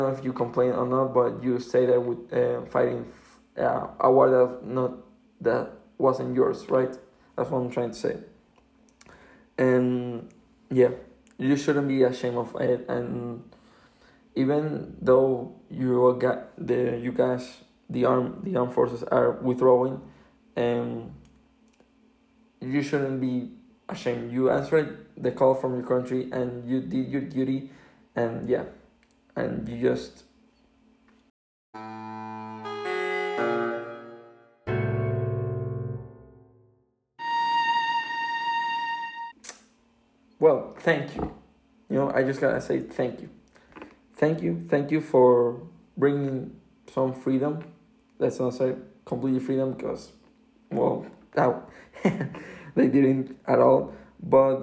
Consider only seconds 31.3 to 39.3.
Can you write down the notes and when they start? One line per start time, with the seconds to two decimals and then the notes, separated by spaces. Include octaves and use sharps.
31.74 A2
32.65 G#4
32.85 F#3
33.38 A#2 C#3
34.67 C2 A2 A3 B3 F#4 C#5
37.22 A#5
38.08 A#5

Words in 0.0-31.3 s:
know if you complain or not, but you stayed there with uh, fighting uh, a war that not that wasn't yours, right? That's what I'm trying to say. And yeah, you shouldn't be ashamed of it. And even though you got the you guys the arm the armed forces are withdrawing, and you shouldn't be ashamed. You answered the call from your country and you did your duty, and yeah and you just